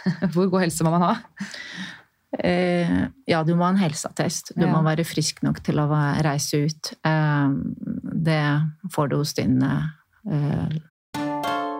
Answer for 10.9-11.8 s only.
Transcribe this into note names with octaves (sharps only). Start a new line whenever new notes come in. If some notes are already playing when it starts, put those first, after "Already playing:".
D3 D4
A4 C5 C#5 F5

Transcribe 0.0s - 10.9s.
Hvor god helse må man ha? Eh, ja, du må ha en helseattest. Du Ja. må være frisk nok til å reise ut. Eh, det får du hos din, eh,